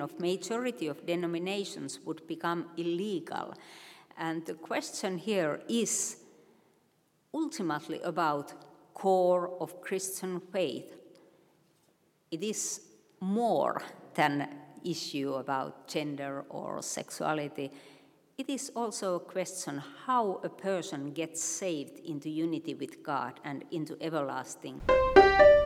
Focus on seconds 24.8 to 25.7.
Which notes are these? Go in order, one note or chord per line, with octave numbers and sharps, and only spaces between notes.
C5
G4
D5